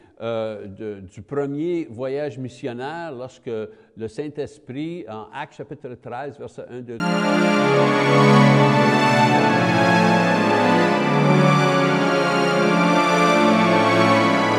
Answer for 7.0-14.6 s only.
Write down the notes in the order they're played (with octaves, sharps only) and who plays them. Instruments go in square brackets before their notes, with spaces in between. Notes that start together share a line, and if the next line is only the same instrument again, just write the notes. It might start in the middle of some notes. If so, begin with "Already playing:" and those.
Already playing: [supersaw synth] F3 G#3 D4 F6
D6
C#3 G#3 B3 D4 C#6
B5
B2 A3 D4 A5
F#5
A2 F3 A3 C#4 G#5
A5
F3 G#3 B3 D4
B5
D3 F#3 C#4 D6
F#6
F3 G#3 C#4 F6
F6
F3 A3 D4 D6
A2 F3 A3 C#4 C#6
B5
A2 G#3 B3 D4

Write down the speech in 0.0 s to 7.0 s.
euh, du premier voyage missionnaire lorsque le Saint-Esprit, en Actes chapitre 13, verset 1, 2,